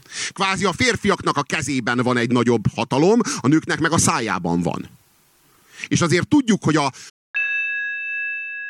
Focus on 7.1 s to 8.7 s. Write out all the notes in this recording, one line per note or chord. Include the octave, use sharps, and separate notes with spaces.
G#6 E7